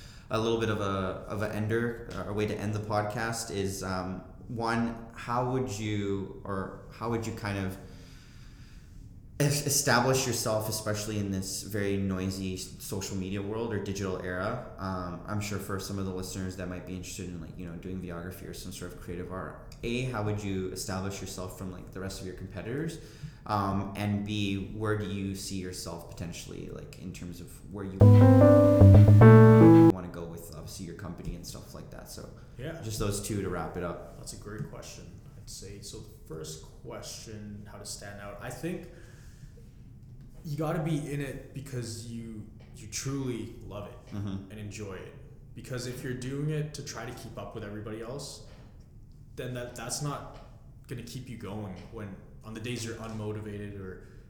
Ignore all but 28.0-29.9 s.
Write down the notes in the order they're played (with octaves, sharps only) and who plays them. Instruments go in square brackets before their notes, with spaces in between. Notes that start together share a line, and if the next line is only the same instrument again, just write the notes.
[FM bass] G#2 [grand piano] B3
[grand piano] C4
D4
[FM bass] G2
G#2
G#2
[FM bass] A#2 [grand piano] A3
[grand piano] E3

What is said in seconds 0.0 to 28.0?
a little bit of a of an ender, a way to end the podcast is um, one. How would you or how would you kind of establish yourself, especially in this very noisy social media world or digital era? Um, I'm sure for some of the listeners that might be interested in like you know doing videography or some sort of creative art. A, how would you establish yourself from like the rest of your competitors? Um, and B, where do you see yourself potentially, like in terms of where you